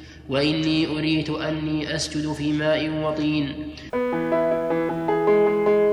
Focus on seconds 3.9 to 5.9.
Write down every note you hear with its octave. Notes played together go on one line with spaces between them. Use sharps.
B3
E3
E4
E4
E3
E3
G#4
G#3
G#3
G#3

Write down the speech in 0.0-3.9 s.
وإني أريت أني أسجد في ماء وطين.